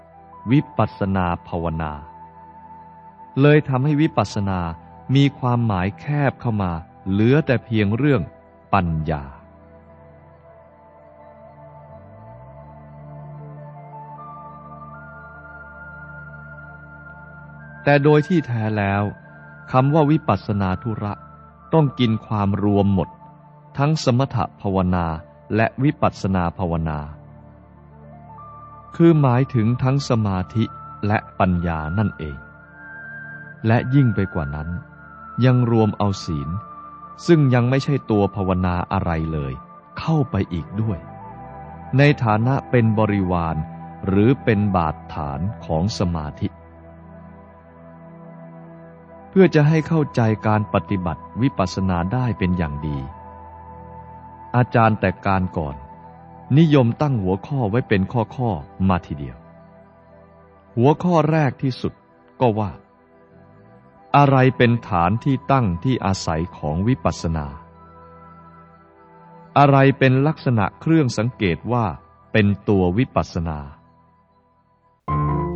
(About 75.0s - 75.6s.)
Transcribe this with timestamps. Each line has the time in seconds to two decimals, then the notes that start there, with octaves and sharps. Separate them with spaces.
75.08 D2 C6
75.28 F3 B5